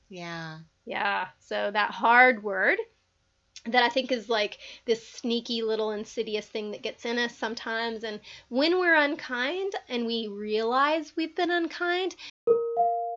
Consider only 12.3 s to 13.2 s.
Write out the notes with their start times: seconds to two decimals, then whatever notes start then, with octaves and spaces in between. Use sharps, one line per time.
12.47 A#4
12.77 F5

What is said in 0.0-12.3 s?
Yeah. Yeah. So that hard word that I think is like this sneaky little insidious thing that gets in us sometimes. And when we're unkind and we realize we've been unkind,